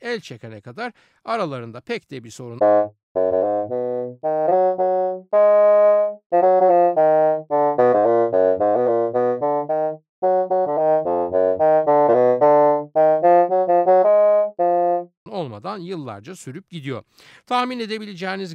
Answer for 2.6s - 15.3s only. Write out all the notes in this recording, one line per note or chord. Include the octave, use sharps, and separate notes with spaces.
G#2
F#2
F#2
G#2
B2
D#3
F3
F#3
F#3
G#3
F3
F#3
F#3
F3
D#3
D3
B2
G#2
A#2
F#2
G#2
B2
A#2
B2
D3
D#3
F#3
F#3
D3
D#3
F2
F#2
D#3
D3
A#2
B2
D3
D#3
F3
F#3
F3
F#3
G#3
F3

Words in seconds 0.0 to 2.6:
el çekene kadar aralarında pek de bir sorun